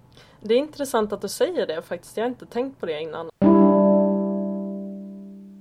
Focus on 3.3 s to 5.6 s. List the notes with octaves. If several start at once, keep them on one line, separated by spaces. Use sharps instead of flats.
G3 D4 E4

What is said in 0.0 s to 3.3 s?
Det är intressant att du säger det faktiskt. Jag har inte tänkt på det innan.